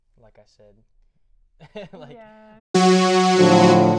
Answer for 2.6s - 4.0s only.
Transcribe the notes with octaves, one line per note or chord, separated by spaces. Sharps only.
F#3 F#4
A2 D3 F3